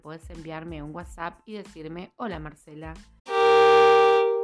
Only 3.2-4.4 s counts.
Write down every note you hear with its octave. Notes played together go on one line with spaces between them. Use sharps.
G4 A#4